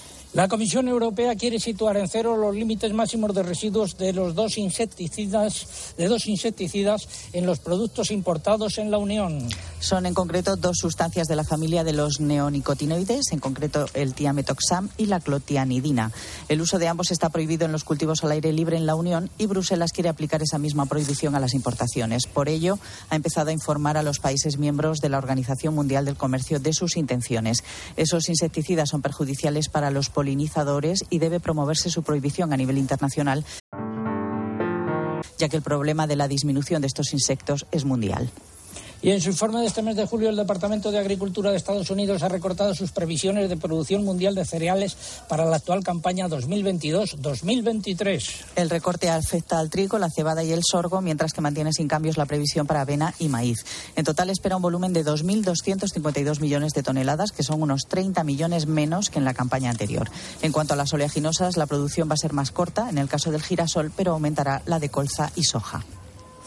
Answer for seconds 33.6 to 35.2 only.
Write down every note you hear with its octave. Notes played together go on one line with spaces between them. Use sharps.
G2
A2
A2
G2
A2
F3
D#3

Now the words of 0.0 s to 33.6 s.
La Comisión Europea quiere situar en cero los límites máximos de residuos de los dos insecticidas, en los productos importados en la Unión. Son en concreto dos sustancias de la familia de los neonicotinoides, en concreto el tiametoxam y la clotianidina. El uso de ambos está prohibido en los cultivos al aire libre en la Unión y Bruselas quiere aplicar esa misma prohibición a las importaciones. Por ello, ha empezado a informar a los países miembros de la Organización Mundial del Comercio de sus intenciones. Esos insecticidas son perjudiciales para los polinizadores y debe promoverse su prohibición a nivel internacional,